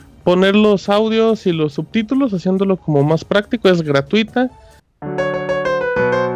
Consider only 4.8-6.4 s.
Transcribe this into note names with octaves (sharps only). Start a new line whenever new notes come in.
D3 F#3
C#5
C#5
C#5
C5
B4
B2 F#3 B4
C5